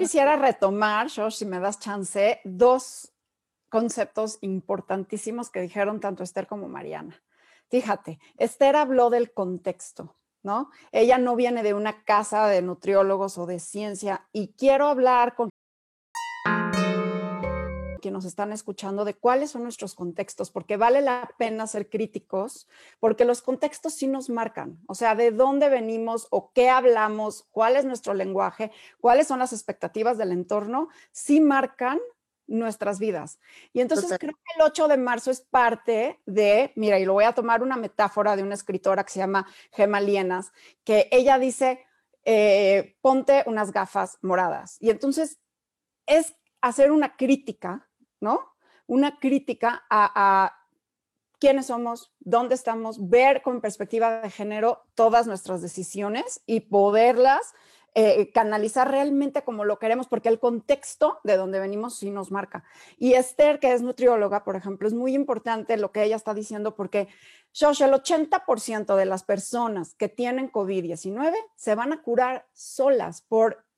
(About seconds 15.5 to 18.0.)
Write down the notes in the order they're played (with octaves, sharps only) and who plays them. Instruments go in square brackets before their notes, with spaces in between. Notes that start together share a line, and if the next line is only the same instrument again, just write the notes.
[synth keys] A#5 B5
[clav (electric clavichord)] F3 G#3 [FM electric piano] A3
[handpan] F#3 [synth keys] A4 D#5 [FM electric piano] D#6 C#7
[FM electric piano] D2 C#5 C#7 [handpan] C5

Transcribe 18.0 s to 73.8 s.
quienes nos están escuchando de cuáles son nuestros contextos, porque vale la pena ser críticos, porque los contextos sí nos marcan, o sea, de dónde venimos o qué hablamos, cuál es nuestro lenguaje, cuáles son las expectativas del entorno, sí marcan nuestras vidas. Y entonces creo que el 8 de marzo es parte de, mira, y lo voy a tomar una metáfora de una escritora que se llama Gemma Lienas, que ella dice, eh, ponte unas gafas moradas. Y entonces es hacer una crítica, ¿no? Una crítica a, a quiénes somos, dónde estamos, ver con perspectiva de género todas nuestras decisiones y poderlas eh, canalizar realmente como lo queremos, porque el contexto de donde venimos sí nos marca. Y Esther, que es nutrióloga, por ejemplo, es muy importante lo que ella está diciendo, porque, Josh, el 80% de las personas que tienen COVID-19 se van a curar solas por